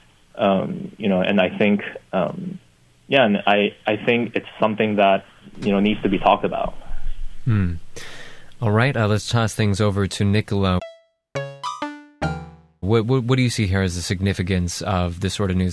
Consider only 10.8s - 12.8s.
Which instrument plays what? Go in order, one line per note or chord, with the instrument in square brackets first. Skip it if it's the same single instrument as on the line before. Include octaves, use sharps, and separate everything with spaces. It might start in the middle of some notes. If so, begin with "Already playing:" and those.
[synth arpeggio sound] E5
C#3 C#5
B5 C6 D6 D#6
D4
D#2 D3 E3 G5 F6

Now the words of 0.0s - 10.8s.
Um, you know, and I think, um, yeah, and I I think it's something that you know needs to be talked about. All right, uh, let's toss things over to Nicola.